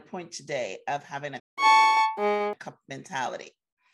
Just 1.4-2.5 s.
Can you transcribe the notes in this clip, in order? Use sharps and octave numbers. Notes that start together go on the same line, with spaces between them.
A5 C#6
G#3